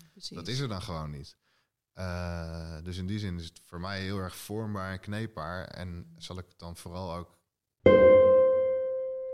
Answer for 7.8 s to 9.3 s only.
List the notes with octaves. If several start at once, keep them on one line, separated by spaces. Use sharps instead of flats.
C5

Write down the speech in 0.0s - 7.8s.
Precies. Dat is er dan gewoon niet. Eh, dus in die zin is het voor mij heel erg vormbaar en kneepbaar. En zal ik het dan vooral ook